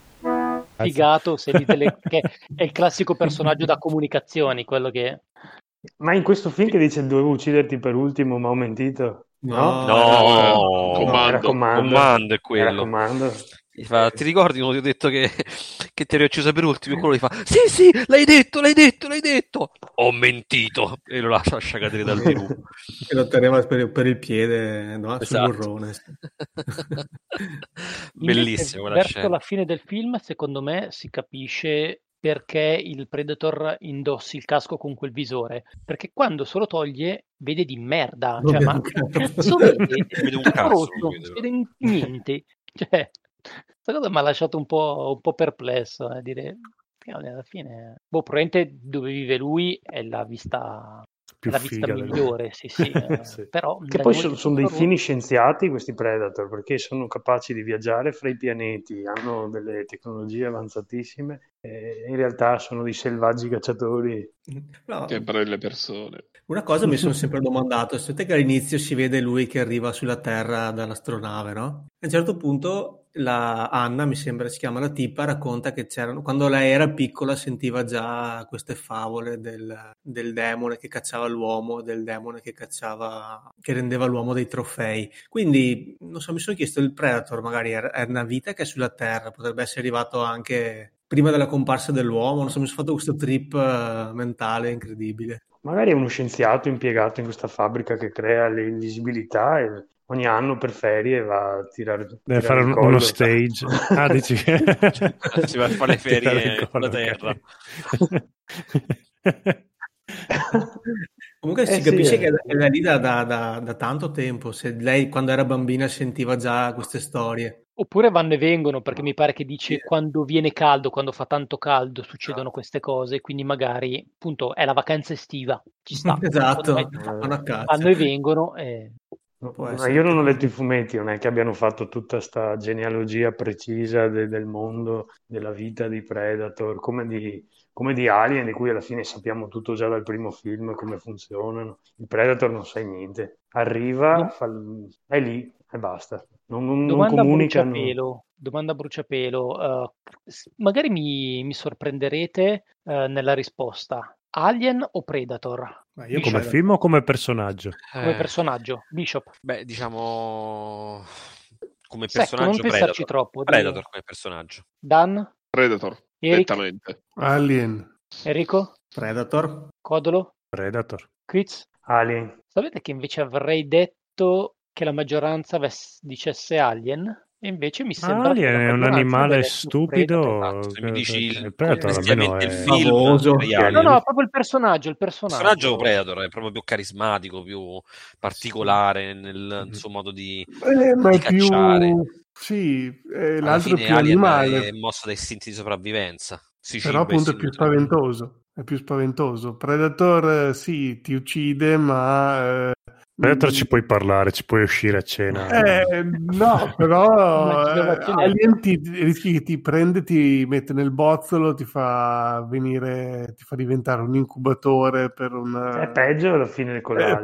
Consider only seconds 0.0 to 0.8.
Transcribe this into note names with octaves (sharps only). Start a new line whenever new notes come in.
E3 B3 E4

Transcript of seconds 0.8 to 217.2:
sfigato, delle- che è il classico personaggio da comunicazioni, quello che... ma in questo film che dice dovevo ucciderti per ultimo, ma ho mentito. No, No, No, Comando. era comando. Comando è Era quello. comando. Gli fa, ti ricordi quando ti ho detto che, che ti eri ucciso per ultimo? E quello gli fa: Sì, sì, l'hai detto, l'hai detto, l'hai detto. Ho mentito. E lo lascia, lascia cadere dal TV. che lo teneva per, per il piede no? Esatto. sul burrone. Bellissimo verso scena. la fine del film, secondo me, si capisce perché il Predator indossi il casco con quel visore. Perché quando se lo toglie, vede di merda. Cioè, ma cazzo. vede? Vede un cazzo, rosso, non vede niente. Cioè, questa cosa mi ha lasciato un po', un po' perplesso. A dire, alla fine, boh, probabilmente dove vive lui è la vista, Più la vista migliore, sì, sì. eh, Sì. Però Che poi sono, sono dei fini scienziati questi Predator perché sono capaci di viaggiare fra i pianeti, hanno delle tecnologie avanzatissime eh, in realtà sono dei selvaggi cacciatori. No, Che per le persone. Una cosa mi sono sempre domandato, sapete che all'inizio si vede lui che arriva sulla Terra dall'astronave, no? A un certo punto la Anna, mi sembra si chiama la tipa, racconta che c'erano, quando lei era piccola sentiva già queste favole del, del demone che cacciava l'uomo, del demone che cacciava, che rendeva l'uomo dei trofei. Quindi, non so, mi sono chiesto, il Predator magari è è una vita che è sulla Terra, potrebbe essere arrivato anche prima della comparsa dell'uomo, non so, mi sono fatto questo trip eh, mentale incredibile. Magari è uno scienziato impiegato in questa fabbrica che crea l'invisibilità e ogni anno per ferie va a tirare, Deve tirare fare un- collo. uno stage. Ah, dici che... Si va a fare le ferie sulla terra. Comunque si Eh sì, capisce eh. che è da lì da, da- da- da tanto tempo, se lei quando era bambina sentiva già queste storie. Oppure vanno e vengono, perché mi pare che dice quando viene caldo, quando fa tanto caldo, succedono queste cose, quindi magari appunto è la vacanza estiva, ci sta. Esatto, vanno e vengono e Ma io non ho letto i fumetti, non è che abbiano fatto tutta sta genealogia precisa de- del mondo, della vita di Predator, come di, come di Alien, di cui alla fine sappiamo tutto già dal primo film, come funzionano. Il Predator non sai niente, arriva, No. fa è lì e basta. Non, non- non Domanda a comunicano. bruciapelo, domanda a bruciapelo, s- magari mi, mi sorprenderete eh, nella risposta. Alien o Predator? Ma io come film o come personaggio? Come Eh, personaggio, Bishop. Beh, diciamo come Secco, personaggio non pensarci Predator. troppo. dai. Predator come personaggio. Dan? Predator, Eric? Alien. Enrico? Predator? Codolo? Predator. Quiz? Alien. Sapete che invece avrei detto che la maggioranza ves- dicesse Alien? E invece mi sembra Alien è un animale stupido. Predator. Esatto, se mi dici il, il Predator almeno effettivamente il è... film famoso. No. No, proprio il personaggio, il Il personaggio. personaggio Predator è proprio più carismatico, più particolare nel, suo modo di, Eh, ma di è più... cacciare. Sì, eh, Alla l'altro è fine più Alien animale. è mossa da istinti di sopravvivenza. Si Però appunto è più spaventoso. È più spaventoso. Predator, eh, sì, ti uccide, ma... eh, Mm, ci puoi parlare, ci puoi uscire a cena. Eh, no, però eh, la cenetta. Alien ti, rischi che ti prende, ti mette nel bozzolo, ti fa venire, ti fa diventare un incubatore per una... È peggio alla fine con Eh, l'Alien.